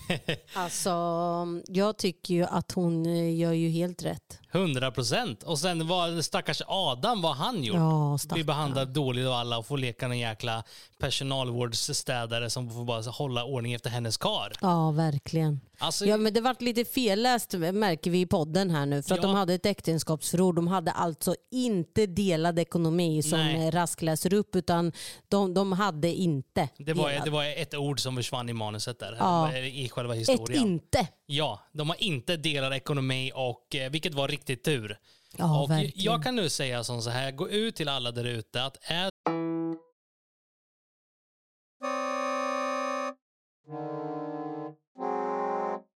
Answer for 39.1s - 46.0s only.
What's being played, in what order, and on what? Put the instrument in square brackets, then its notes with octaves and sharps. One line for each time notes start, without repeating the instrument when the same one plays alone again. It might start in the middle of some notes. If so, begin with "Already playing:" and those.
[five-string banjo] E3
[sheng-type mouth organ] C4 C#5 D5 D#6
[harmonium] D3 D#3
F#3 G#3 C4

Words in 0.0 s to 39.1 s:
alltså, jag tycker ju att hon eh, gör ju helt rätt. 100 procent. Och sen var stackars Adam, vad han gjort. Ja, stackarn. behandlad dåligt av alla och får leka en jäkla personalvårdsstädare som får bara hålla ordning efter hennes kar. Ja, verkligen. Alltså, Ja, men det vart lite felläst märker vi i podden här nu. För att Ja. de hade ett äktenskapsförord. De hade alltså inte delad ekonomi som Nej. Rask läser upp, utan de, de hade inte det, var, delad. det var ett ord som försvann i manuset där, Ja. i själva Ett historien. inte. Ja, de har inte delad ekonomi och eh, vilket var riktigt tur. Ja, och verkligen. jag kan nu säga som så här, gå ut till alla där ute att är